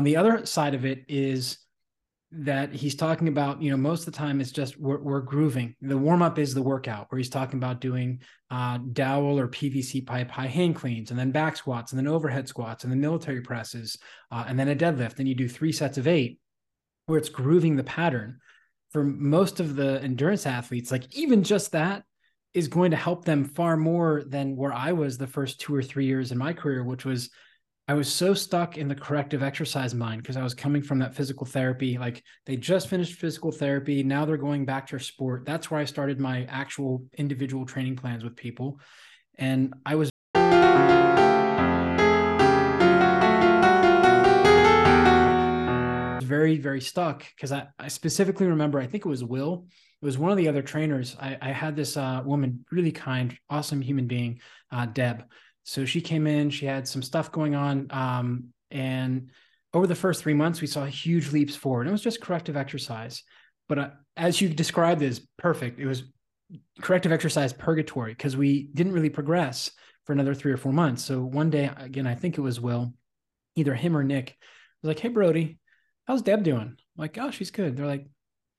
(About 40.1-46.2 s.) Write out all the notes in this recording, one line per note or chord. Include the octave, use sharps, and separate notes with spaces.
F3 G4
F4
F#4
C#3
F4
A3 G4
F2
A3 G#4
C#3 G4
F#3 F4
F#4
A3 F#4
F4
G3 F#4
F4
B2 F#4
G4
E2 G#4
G#4
A4
E2 G4
F#4
E2
B2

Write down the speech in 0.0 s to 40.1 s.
the other side of it is that he's talking about, you know, most of the time it's just we're, we're grooving. The warm up is the workout where he's talking about doing uh, dowel or PVC pipe high hand cleans and then back squats and then overhead squats and then military presses uh, and then a deadlift. And you do three sets of eight where it's grooving the pattern for most of the endurance athletes, like even just that is going to help them far more than where I was the first two or three years in my career, which was I was so stuck in the corrective exercise mind because I was coming from that physical therapy. Like they just finished physical therapy. Now they're going back to sport. That's where I started my actual individual training plans with people. And I was